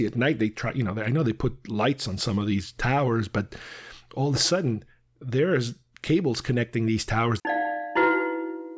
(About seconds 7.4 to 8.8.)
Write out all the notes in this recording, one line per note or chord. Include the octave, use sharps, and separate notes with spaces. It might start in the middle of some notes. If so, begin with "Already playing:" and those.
D#4 D5 F5
D#4 E4 F#4 B4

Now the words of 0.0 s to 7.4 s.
at night they try, you know, I know they put lights on some of these towers, but all of a sudden there is cables connecting these towers